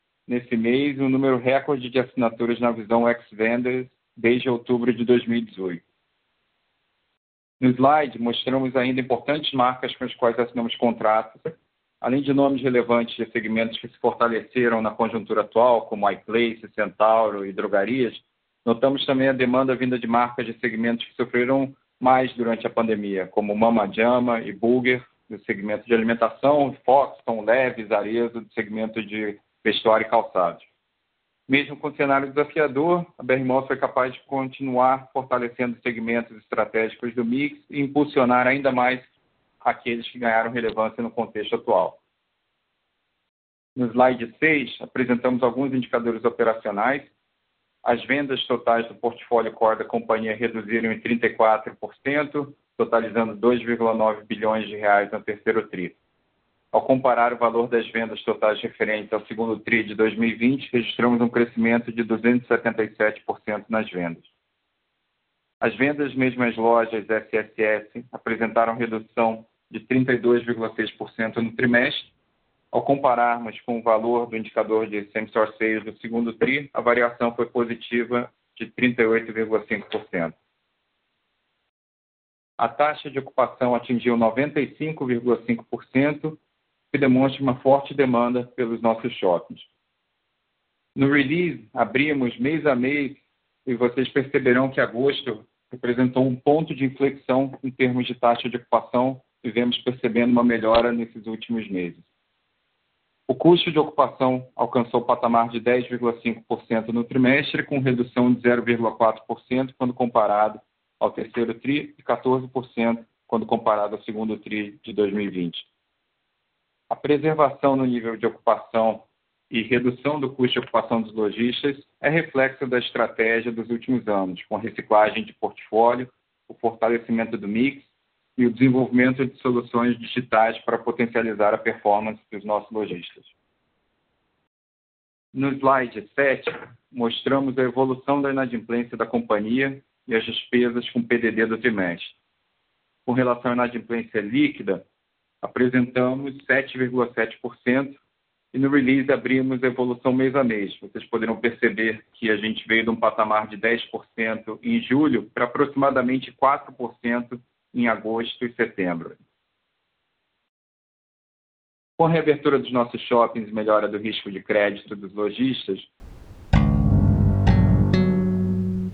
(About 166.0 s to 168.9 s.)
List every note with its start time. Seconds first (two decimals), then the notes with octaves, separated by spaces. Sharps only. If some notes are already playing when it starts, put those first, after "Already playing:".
166.53 G#1 C#2
166.83 G1
167.47 A#1 D3 F#3
167.93 F#3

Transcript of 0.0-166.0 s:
nesse mês, um número recorde de assinaturas na visão ex-vendas desde outubro de 2018. No slide, mostramos ainda importantes marcas com as quais assinamos contratos, além de nomes relevantes de segmentos que se fortaleceram na conjuntura atual, como iPlace, Centauro e drogarias, Notamos também a demanda vinda de marcas de segmentos que sofreram mais durante a pandemia, como Mama Jama e Burger, do segmento de alimentação, Foxton, Leves, Arezzo, do segmento de vestuário e calçados. Mesmo com o cenário desafiador, a BR Malls foi capaz de continuar fortalecendo segmentos estratégicos do mix e impulsionar ainda mais aqueles que ganharam relevância no contexto atual. No slide 6, apresentamos alguns indicadores operacionais as vendas totais do portfólio core da companhia reduziram em 34%, totalizando 2,9 bilhões de reais no terceiro tri. Ao comparar o valor das vendas totais referentes ao segundo tri de 2020, registramos um crescimento de 277% nas vendas. As vendas mesmas lojas SSS apresentaram redução de 32,6% no trimestre, ao compararmos com o valor do indicador de same-store sales do segundo TRI, a variação foi positiva de 38,5%. A taxa de ocupação atingiu 95,5%, que demonstra uma forte demanda pelos nossos shoppings. No release, abrimos mês a mês e vocês perceberão que agosto representou um ponto de inflexão em termos de taxa de ocupação e vemos percebendo uma melhora nesses últimos meses. O custo de ocupação alcançou o patamar de 10,5% no trimestre, com redução de 0,4% quando comparado ao terceiro TRI e 14% quando comparado ao segundo TRI de 2020. A preservação no nível de ocupação e redução do custo de ocupação dos lojistas é reflexo da estratégia dos últimos anos, com a reciclagem de portfólio, o fortalecimento do mix e o desenvolvimento de soluções digitais para potencializar a performance dos nossos lojistas. No slide 7, mostramos a evolução da inadimplência da companhia e as despesas com PDD do trimestre. Com relação à inadimplência líquida, apresentamos 7,7% e no release abrimos a evolução mês a mês. Vocês poderão perceber que a gente veio de um patamar de 10% em julho para aproximadamente 4% em agosto e setembro. Com a reabertura dos nossos shoppings e melhora do risco de crédito dos lojistas,